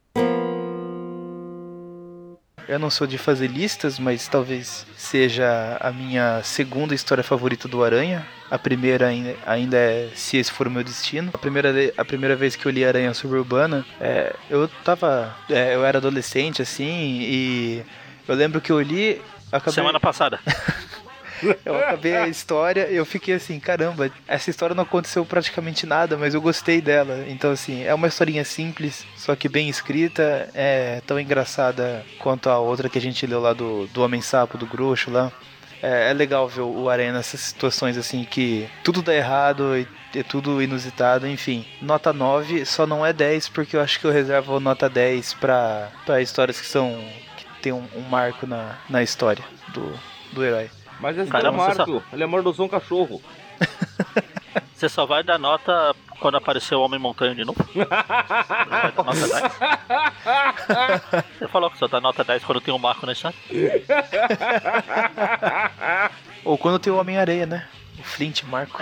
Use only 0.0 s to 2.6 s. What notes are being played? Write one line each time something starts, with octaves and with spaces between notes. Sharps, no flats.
F3 A#3 B3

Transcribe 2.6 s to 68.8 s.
Eu não sou de fazer listas, mas talvez seja a minha segunda história favorita do Aranha. A primeira ainda é Se Esse For o Meu Destino. A primeira, a primeira vez que eu li Aranha Suburbana, é, eu tava. É, eu era adolescente, assim, e eu lembro que eu li. Acabei... Semana passada. Eu acabei a história eu fiquei assim, caramba, essa história não aconteceu praticamente nada, mas eu gostei dela. Então, assim, é uma historinha simples, só que bem escrita, é tão engraçada quanto a outra que a gente leu lá do, do Homem-Sapo, do Grosso lá. É, é, legal ver o Aranha nessas situações assim que tudo dá errado e é tudo inusitado, enfim. Nota 9 só não é 10 porque eu acho que eu reservo nota 10 para histórias que são que tem um, um marco na, na história do, do herói. Mas esse Caramba, é o Marco, só... ele é mordoção cachorro. Você só vai dar nota quando aparecer o Homem Montanha de novo? nota 10? Você falou que só dá nota 10 quando tem um Marco na história? Ou quando tem o Homem-Areia, né? O Flint Marco.